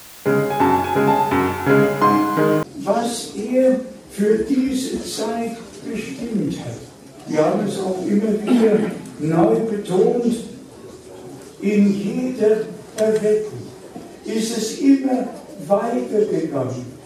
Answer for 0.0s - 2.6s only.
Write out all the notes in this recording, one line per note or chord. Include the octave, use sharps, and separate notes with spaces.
C#3 G#3
G#5
F#2 A5
G#5
C#3 G#3
A5
F#2
C#3 G#3
G#2 C6
D#3 G#3